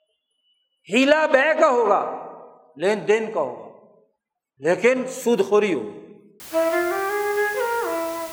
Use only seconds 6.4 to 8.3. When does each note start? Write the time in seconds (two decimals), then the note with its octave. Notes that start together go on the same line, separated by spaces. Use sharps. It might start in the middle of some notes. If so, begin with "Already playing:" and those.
6.52 E4
6.71 F4
6.91 G4
7.09 G#4
7.35 G#4
7.55 C5
7.60 A#4
7.85 E4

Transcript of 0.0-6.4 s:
ہیلا بے کا ہوگا، لین دین کا ہوگا، لیکن سود خوری ہو